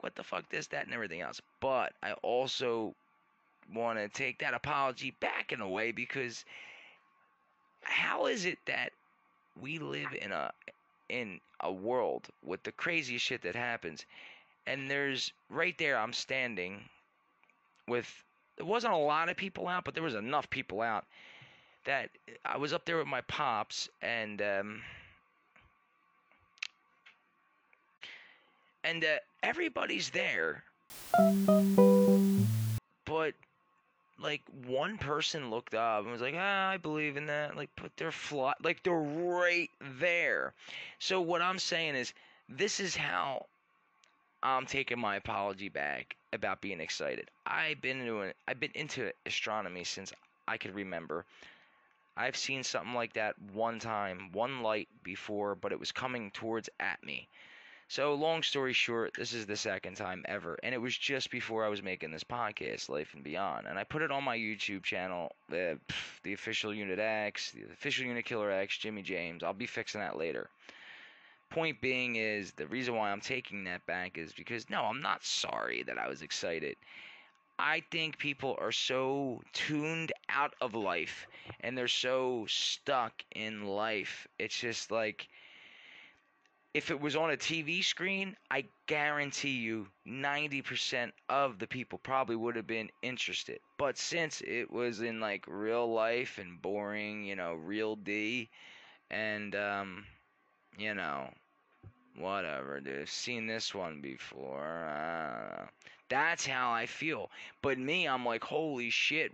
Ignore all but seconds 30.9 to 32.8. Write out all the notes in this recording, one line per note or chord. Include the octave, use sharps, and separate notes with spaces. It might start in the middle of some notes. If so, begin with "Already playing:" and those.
F5
G3 E5
G3 D#5
G3 B4
G3
A2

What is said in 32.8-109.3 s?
but like one person looked up and was like, ah, I believe in that. Like, but they're like they're right there. So what I'm saying is, this is how I'm taking my apology back about being excited. I've been into an, I've been into astronomy since I could remember. I've seen something like that one time, one light before, but it was coming towards at me. So, long story short, this is the second time ever, and it was just before I was making this podcast, Life and Beyond, and I put it on my YouTube channel, uh, the official Unit X, the official Unit Killer X, Jimmy James. I'll be fixing that later. Point being is the reason why I'm taking that back is because no, I'm not sorry that I was excited. I think people are so tuned out of life and they're so stuck in life. It's just like if it was on a TV screen, I guarantee you 90% of the people probably would have been interested. But since it was in like real life and boring, you know, real D, and, um, you know, whatever, dude. I've seen this one before. That's how I feel. But me, I'm like, holy shit,